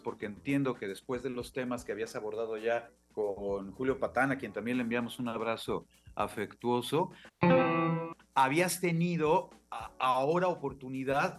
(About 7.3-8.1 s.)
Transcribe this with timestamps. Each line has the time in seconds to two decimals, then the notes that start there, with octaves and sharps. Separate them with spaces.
7.43 F3
7.50 C4
7.57 E3